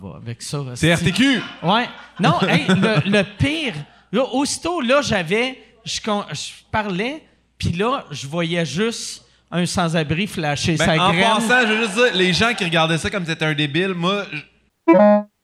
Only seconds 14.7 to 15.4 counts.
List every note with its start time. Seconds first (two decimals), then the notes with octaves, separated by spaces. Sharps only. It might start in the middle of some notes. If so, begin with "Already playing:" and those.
14.88 E4
14.94 F#3
14.99 G#3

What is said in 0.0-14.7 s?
vais avec ça. C'est RTQ! Ouais. Non, hey, le, le pire. Là, aussitôt, là, j'avais. Je, parlais, puis là, je voyais juste un sans-abri flasher Ben, sa en graine. passant, je veux juste dire, les gens qui regardaient ça comme si t'étais un débile, moi,